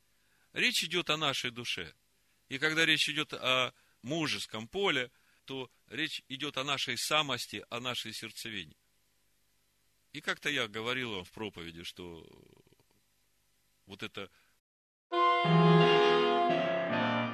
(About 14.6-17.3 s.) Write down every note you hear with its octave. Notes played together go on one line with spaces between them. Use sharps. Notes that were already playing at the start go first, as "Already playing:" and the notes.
F4 B4 C6
E3 F#3 G4 G#4
B3 B4 F5
F3 C#4 E5
A#2 G3 C4 D4 D5 D#5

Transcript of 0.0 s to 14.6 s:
Речь идет о нашей душе. И когда речь идет о мужеском поле, то речь идет о нашей самости, о нашей сердцевине. И как-то я говорил вам в проповеди, что вот эта